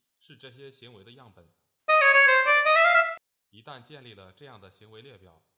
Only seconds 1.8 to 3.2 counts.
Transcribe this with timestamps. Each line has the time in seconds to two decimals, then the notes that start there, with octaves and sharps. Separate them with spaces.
1.89 D#5
2.01 C#5
2.14 C#5
2.27 C5
2.47 D5
2.66 D#5
2.76 E5
2.85 F5
2.95 E5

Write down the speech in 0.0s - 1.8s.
是这些行为的样本。